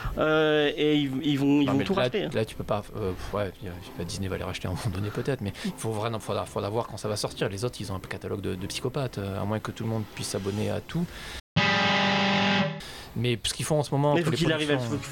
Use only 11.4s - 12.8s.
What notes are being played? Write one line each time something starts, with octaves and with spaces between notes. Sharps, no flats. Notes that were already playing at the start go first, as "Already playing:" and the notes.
G3 G#4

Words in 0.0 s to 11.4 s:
euh, et ils, ils vont ils Non, vont tout là, racheter. hein. là, tu peux pas. euh, ouais, pas, Disney va les racheter à un moment donné peut-être, mais il faut vraiment faudra, faudra voir quand ça va sortir. Les autres, ils ont un catalogue de, de psychopathes, à moins que tout le monde puisse s'abonner à tout.